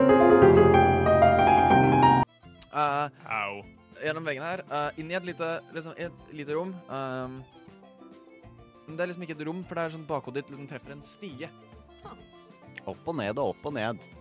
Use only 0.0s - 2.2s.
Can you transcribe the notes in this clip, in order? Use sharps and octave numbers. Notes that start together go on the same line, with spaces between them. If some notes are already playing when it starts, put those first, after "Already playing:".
Already playing: C#3 C4 C#4 A#4
G#4
F4
G#4
F1 F2 C#3 G4
G#4
G5
D#5
F5
G5
G#5
G5
C2 C3 D#3 G5
G#5
A#5